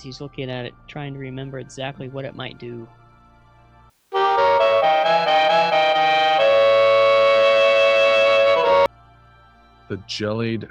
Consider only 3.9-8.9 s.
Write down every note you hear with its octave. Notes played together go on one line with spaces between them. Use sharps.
G4 A#4
A#4 C#5
C#5 E5
D#5 G5
E5 G#5
D#5 G5
E5 G#5
D#5 G5
D#5 G5
C#5 E5
B4
A#4 C#5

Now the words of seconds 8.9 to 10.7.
The jellied